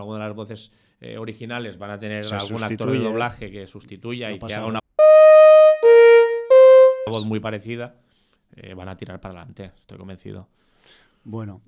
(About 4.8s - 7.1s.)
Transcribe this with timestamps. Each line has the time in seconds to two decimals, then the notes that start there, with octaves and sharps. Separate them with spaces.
5.00 D#5
5.84 A#4
6.51 C5